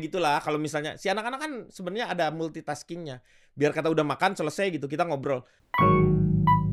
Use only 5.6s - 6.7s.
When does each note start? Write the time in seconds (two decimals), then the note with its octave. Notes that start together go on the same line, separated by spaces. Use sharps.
5.74 B5
5.78 A1 G#2 D#3 F#3 C#6
6.47 B5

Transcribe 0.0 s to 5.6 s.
gitulah kalau misalnya si anak-anak kan sebenarnya ada multitaskingnya. Biar kata udah makan selesai gitu kita ngobrol.